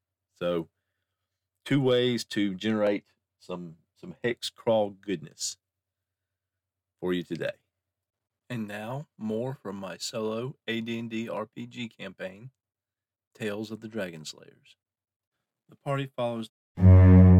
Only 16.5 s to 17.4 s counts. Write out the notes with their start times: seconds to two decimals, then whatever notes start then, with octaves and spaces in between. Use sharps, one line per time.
16.79 F#2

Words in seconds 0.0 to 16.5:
So, two ways to generate some some hex crawl goodness for you today. And now, more from my solo AD&D RPG campaign, Tales of the Dragon Slayers. The party follows